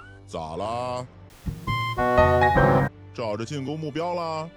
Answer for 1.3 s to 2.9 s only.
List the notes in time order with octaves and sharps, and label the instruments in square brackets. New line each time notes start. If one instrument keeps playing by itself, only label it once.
[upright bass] D#3 F3
[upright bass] A#2 [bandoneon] C6
[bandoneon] B2 F#4 [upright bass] F#3
[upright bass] F2 C#3 [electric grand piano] D#5 A5
[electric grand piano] G#5 A#6
[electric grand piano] G#1 C#2 G6 [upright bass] C#3 G3 [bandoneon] E3 F#3 C4